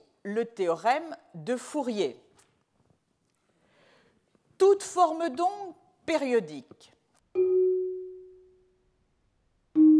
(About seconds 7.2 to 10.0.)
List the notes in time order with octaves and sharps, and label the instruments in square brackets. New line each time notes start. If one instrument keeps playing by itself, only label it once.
[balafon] F#4
D#4